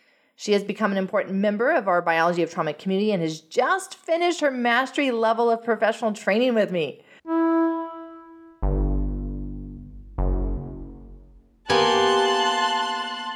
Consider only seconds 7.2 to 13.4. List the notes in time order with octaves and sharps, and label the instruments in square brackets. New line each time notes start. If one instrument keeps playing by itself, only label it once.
[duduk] E4
[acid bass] G1
F#1
[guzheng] A#3 B3 G#5 [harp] G4 [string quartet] A5 C6 F#6